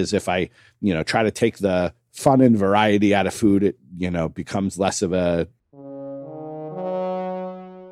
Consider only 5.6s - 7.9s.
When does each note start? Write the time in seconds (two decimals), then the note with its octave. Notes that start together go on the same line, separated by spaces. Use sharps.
5.74 C#3
6.23 D#3
6.71 F#3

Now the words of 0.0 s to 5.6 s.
Is if I you know try to take the fun and variety out of food, it you know becomes less of a